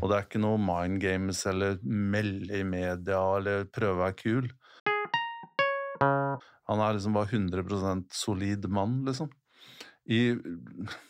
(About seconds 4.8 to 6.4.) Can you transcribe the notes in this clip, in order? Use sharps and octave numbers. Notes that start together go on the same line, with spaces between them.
G#4
A#5
C#5
C#3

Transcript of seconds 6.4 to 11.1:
Han er liksom bare 100% solid mann, liksom. I